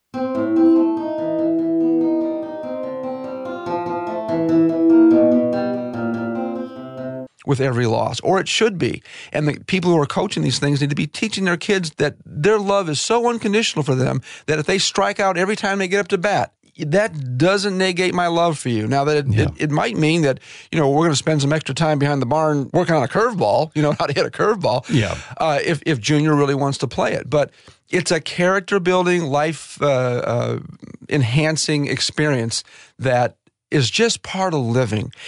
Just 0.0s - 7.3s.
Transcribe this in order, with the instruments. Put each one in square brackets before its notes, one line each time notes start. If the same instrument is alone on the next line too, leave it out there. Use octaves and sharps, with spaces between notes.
[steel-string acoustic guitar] C4
A2
C4
A3
D#4
E3
E3
E3
B3
D#4
G3
D#4
C4
D3
C4
G3
F4
F3
F3
A3
E3
E3
E3
A#3
B2
B2
G3
G3
A#2
A#2
C4
C4
C3
C3